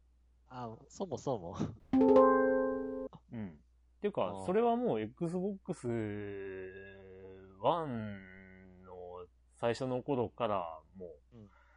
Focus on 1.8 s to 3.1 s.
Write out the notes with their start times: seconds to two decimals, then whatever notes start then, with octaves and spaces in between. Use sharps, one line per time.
1.93 C4
2.01 A4
2.08 G#4
2.16 C5